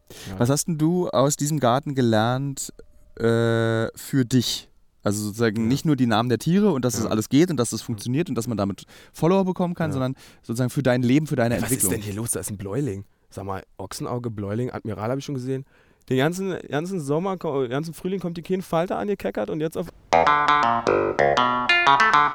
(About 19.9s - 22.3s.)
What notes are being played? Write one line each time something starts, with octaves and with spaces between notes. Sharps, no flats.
E2
D3
D3
A#2
G1
C#2
B2
F4
C#3
A3
D3